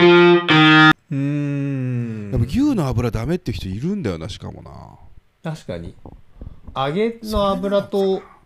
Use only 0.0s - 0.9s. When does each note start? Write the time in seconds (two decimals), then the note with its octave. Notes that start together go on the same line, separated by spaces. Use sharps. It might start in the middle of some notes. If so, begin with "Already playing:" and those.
Already playing: F3
0.50 D#3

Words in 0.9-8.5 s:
うーん。やっぱ牛の油ダメって人いるんだよなしかも確かに。揚げの油と